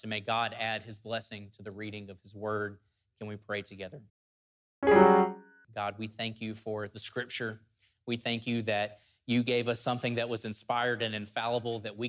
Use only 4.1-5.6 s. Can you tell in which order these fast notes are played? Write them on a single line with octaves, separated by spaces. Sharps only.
C#4 G#4 G3 F#3 F#4